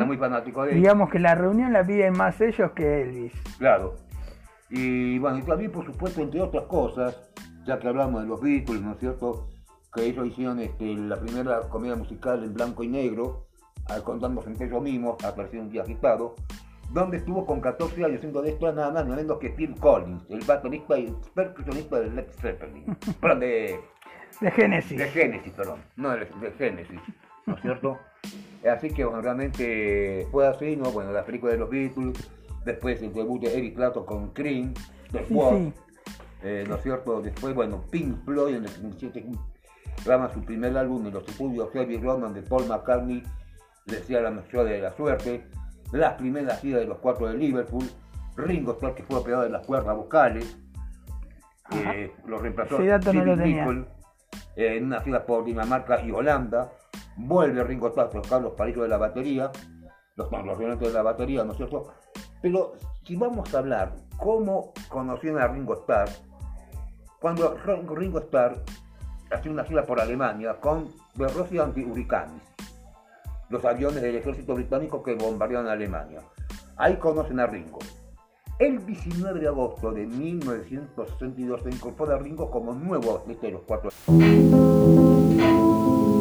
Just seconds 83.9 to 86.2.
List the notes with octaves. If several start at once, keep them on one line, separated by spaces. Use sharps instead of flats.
E2
G#3
C4
C4
G#3
E2
C4
C4
A2
E4
A2
A2
C4
G#3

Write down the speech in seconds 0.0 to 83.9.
era muy fanático de él. Digamos que la reunión la piden más ellos que Elvis. Claro. Y bueno, y también por supuesto, entre otras cosas, ya que hablamos de los Beatles, ¿no es cierto? Que ellos hicieron este, la primera comedia musical en blanco y negro, al contarnos entre ellos mismos, apareció un día agitado, donde estuvo con 14 años siendo de esto nada más nada menos que Phil Collins, el baterista y percusionista de Led Zeppelin. Perdón, de, De Genesis. de Genesis, perdón, no de, de Genesis, ¿no es cierto? Así que bueno, realmente fue así, ¿no? Bueno, la película de los Beatles, después el debut de Eric Clapton con Cream, The Sí, sí. eh, ¿no es cierto? Después, bueno, Pink Floyd en el 77 graba su primer álbum en los estudios Heavy Road, donde Paul McCartney decía la mejor de la suerte, las primeras giras de los cuatro de Liverpool, Ringo Starr que fue operado de las cuerdas vocales, eh, lo reemplazó dato no en una gira por Dinamarca y Holanda, vuelve Ringo Starr a tocar los palillos de la batería, los, los de la batería, ¿no es cierto? Pero si vamos a hablar cómo conocieron a Ringo Starr, cuando Ringo Starr hacía una gira por Alemania con The Rossi Anti-Hurricanes, los aviones del ejército británico que bombardearon Alemania. Ahí conocen a Ringo. El 19 de agosto de 1962 se incorpora Ringo como nuevo atleta de los cuatro